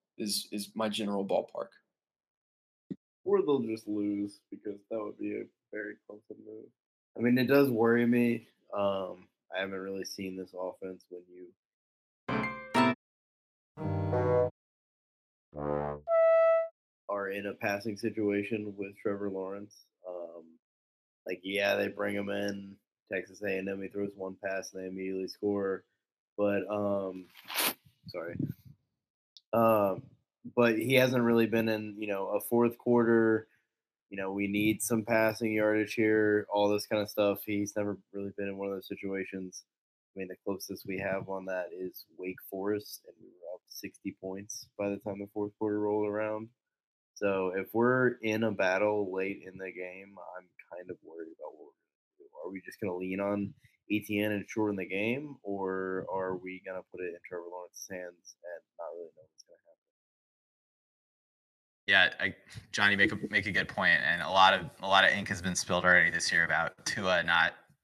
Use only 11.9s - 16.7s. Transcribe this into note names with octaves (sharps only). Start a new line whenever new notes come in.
B1 C#3 A3 C5 D6
C7
A2 C3 B3 A#4 E5 A5 B5
G2 D#3
B2
D2
E5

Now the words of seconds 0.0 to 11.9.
is is my general ballpark. Or they'll just lose because that would be a very Clemson move. I mean, it does worry me. Um, I haven't really seen this offense when you